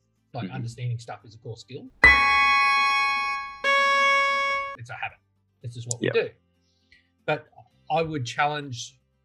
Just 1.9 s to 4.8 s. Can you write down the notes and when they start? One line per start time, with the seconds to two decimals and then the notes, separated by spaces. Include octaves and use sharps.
2.04 G#5 C#6 B6
3.64 C#5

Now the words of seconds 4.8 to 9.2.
It's a habit. This is what we yep. do. But I would challenge